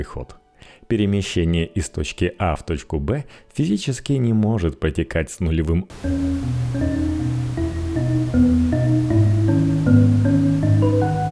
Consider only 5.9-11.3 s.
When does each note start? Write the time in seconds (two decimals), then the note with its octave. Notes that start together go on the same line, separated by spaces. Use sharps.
6.04 E2 C#4
6.43 B2
6.75 C#4
6.81 E2 D#4
7.19 B2
7.57 E2 E4
7.96 B2 D#4
8.34 E2 B3
8.72 B2 D#4
9.10 G#2 E4
9.48 D#3 C#4
9.86 G#2 B3
10.25 D#3 C#4
10.63 G#2 D#4
10.82 B4
11.02 D#3 F#5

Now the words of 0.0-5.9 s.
ход. Перемещение из точки А в точку Б физически не может протекать с нулевым